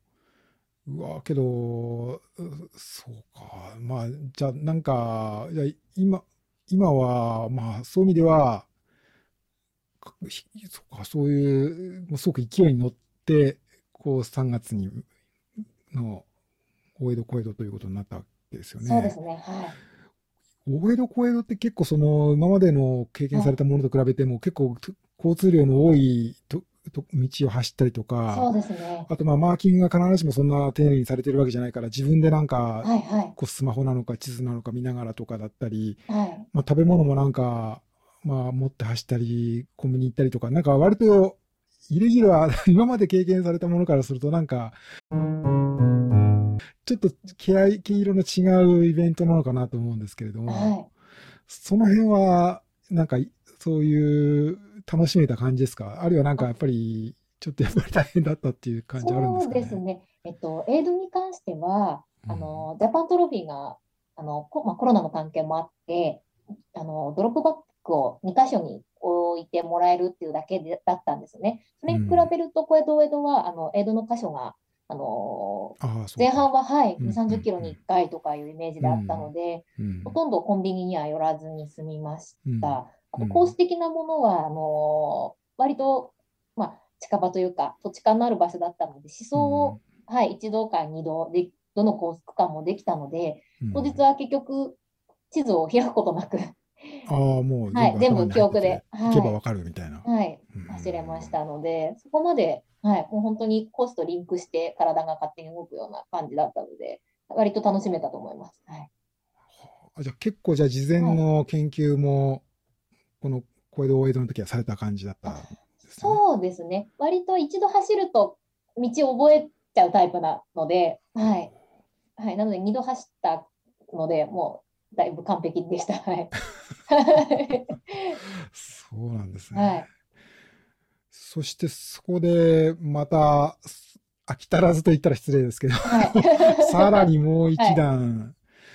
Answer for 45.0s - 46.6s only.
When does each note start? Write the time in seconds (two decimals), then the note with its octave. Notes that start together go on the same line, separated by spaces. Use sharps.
45.12 D#3
45.44 C#3
45.78 B2
46.11 G#2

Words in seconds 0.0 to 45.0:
うわけど、そうか。まあ、じゃあ、なんか、じゃ今、今は、まあ、そういう意味では、そうか、そういう、もうすごく勢いに乗って、こう、3月に、の、大江戸小江戸ということになったわけですよね。そうですね、はい。大江戸小江戸って結構その、今までの経験されたものと比べても、結構交通量の多いとと道を走ったりとか、そうですね。あとまあマーキングが必ずしもそんな丁寧にされてるわけじゃないから、自分でなんか、はいはい、こうスマホなのか地図なのか見ながらとかだったり、はい、まあ食べ物もなんか、まあ持って走ったり、コンビニ行ったりとか、なんか割と、イレギュラー、 今まで経験されたものからするとなんか、